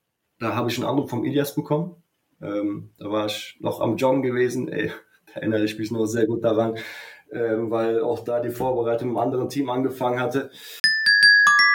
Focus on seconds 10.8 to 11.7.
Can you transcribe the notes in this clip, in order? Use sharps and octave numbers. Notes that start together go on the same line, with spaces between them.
A6
G#6
G#6
D6
B6